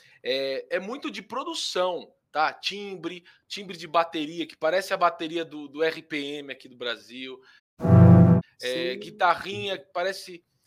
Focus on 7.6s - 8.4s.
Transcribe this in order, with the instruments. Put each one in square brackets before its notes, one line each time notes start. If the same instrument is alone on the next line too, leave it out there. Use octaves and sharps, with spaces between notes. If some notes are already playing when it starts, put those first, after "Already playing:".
[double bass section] G2 B2 E3 F3 G3